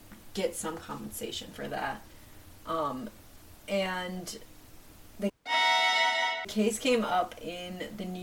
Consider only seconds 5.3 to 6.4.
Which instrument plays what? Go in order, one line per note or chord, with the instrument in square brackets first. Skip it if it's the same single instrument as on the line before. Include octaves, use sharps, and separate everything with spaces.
[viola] E5 A#5 [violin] F#5